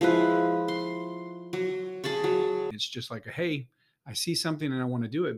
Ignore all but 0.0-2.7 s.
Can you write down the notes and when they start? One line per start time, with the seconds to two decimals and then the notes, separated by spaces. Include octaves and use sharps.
0.01 F3 G#3 E4 B4
0.68 C6
1.53 F#3
2.04 G#4 A5 B5 C#6
2.24 F#3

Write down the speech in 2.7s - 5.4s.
It's just like, a, hey, I see something and I want to do it.